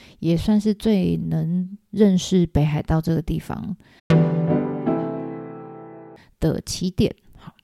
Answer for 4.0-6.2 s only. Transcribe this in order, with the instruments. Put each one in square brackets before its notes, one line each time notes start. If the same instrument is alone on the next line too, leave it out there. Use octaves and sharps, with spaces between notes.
[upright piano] D2 D3 G3 B3 D4 [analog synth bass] E3
[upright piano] D2 D3 G3 B3 D4
C3 E3 A3 C4 E4